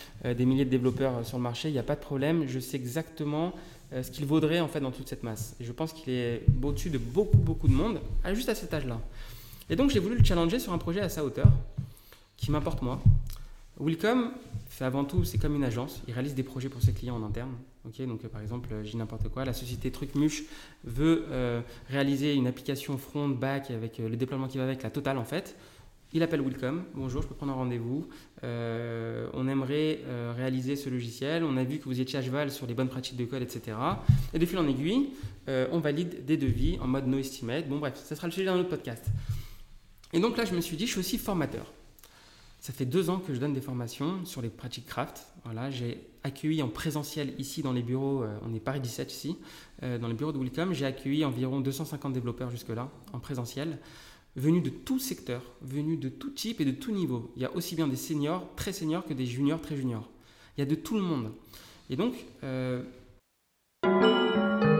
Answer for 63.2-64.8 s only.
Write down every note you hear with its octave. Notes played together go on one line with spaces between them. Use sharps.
G3 A3 F#4
B3 A4 F6 F#7
G#3
D#3 A#4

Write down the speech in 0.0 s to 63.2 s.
des milliers de développeurs sur le marché. Il n'y a pas de problème. Je sais exactement euh, ce qu'il vaudrait en fait dans toute cette masse. Et je pense qu'il est au-dessus de beaucoup, beaucoup de monde, juste à cet âge-là. Et donc j'ai voulu le challenger sur un projet à sa hauteur, qui m'importe moi. Welcome fait avant tout, c'est comme une agence, il réalise des projets pour ses clients en interne. ok? Donc euh, par exemple, je dis n'importe quoi, la société Trucmuche veut euh, réaliser une application front, back, avec le déploiement qui va avec, la totale en fait. Il appelle Welcome. Bonjour, je peux prendre un rendez-vous. Euh, on aimerait euh, réaliser ce logiciel. On a vu que vous étiez à cheval sur les bonnes pratiques de code, etc. Et de fil en aiguille, euh, on valide des devis en mode no estimate. Bon, bref, ça sera le sujet d'un autre podcast. Et donc là, je me suis dit, je suis aussi formateur. Ça fait deux ans que je donne des formations sur les pratiques craft. Voilà, j'ai accueilli en présentiel ici dans les bureaux, euh, on est Paris 17 ici, euh, dans les bureaux de Wilcom, j'ai accueilli environ 250 développeurs jusque-là en présentiel, venus de tout secteur, venus de tout type et de tout niveau. Il y a aussi bien des seniors, très seniors, que des juniors, très juniors. Il y a de tout le monde. Et donc, euh,